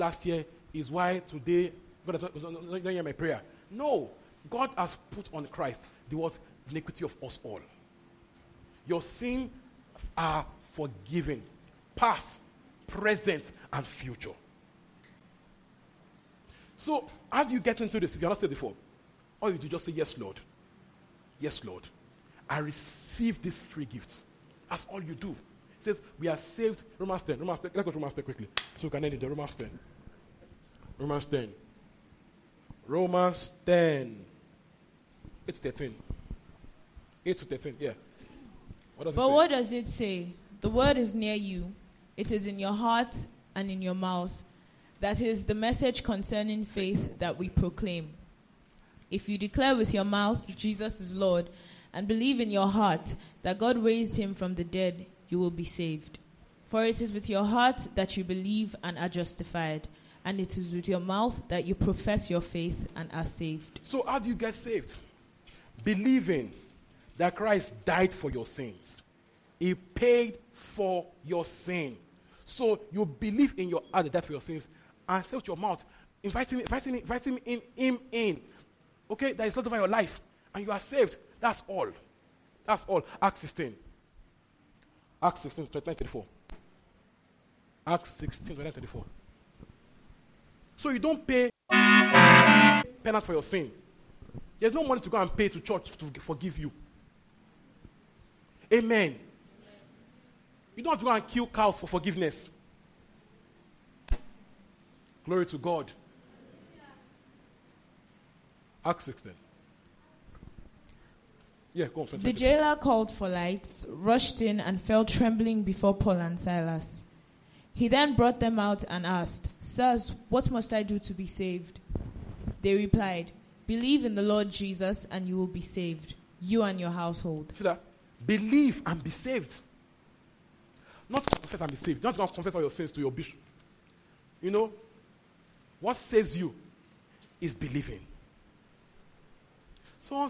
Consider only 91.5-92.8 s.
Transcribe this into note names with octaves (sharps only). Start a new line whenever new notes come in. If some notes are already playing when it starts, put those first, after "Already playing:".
G#3 B3 F#4
C3 F3 F#3 A3 A#3 E4
G#3 A3 D4